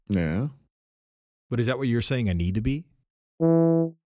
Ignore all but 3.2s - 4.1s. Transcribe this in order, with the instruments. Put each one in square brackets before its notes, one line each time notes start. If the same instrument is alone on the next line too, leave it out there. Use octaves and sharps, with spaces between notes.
[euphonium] E3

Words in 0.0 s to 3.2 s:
Yeah. But is that what you're saying I need to be?